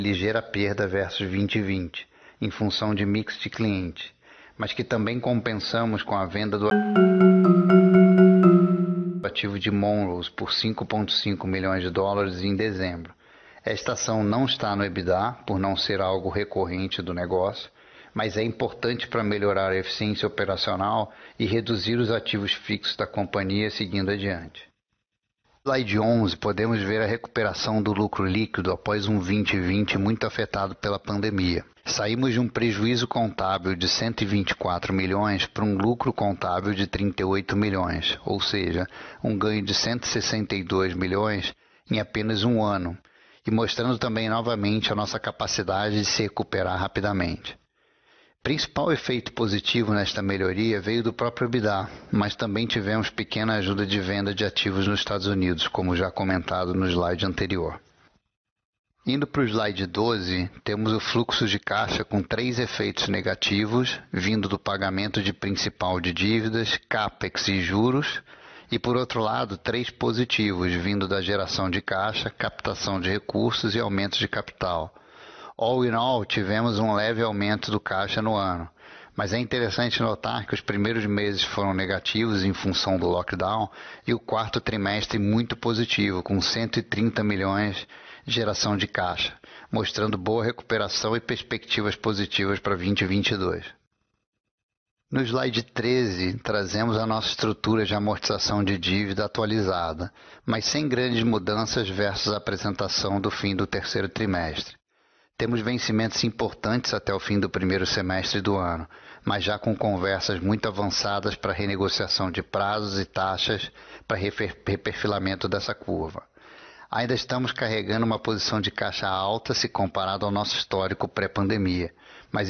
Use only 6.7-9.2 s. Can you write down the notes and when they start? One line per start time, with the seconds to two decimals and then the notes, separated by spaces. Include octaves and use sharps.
6.71 G#3 G#4
6.96 F#3 F#4
7.20 F#3 F#4
7.44 F3 F4
7.69 F#3 F#4
7.94 F#3 F#4
8.18 F#3 F#4
8.43 F3 F4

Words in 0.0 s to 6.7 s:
ligeira perda versus 2020, em função de mix de cliente, mas que também compensamos com a venda do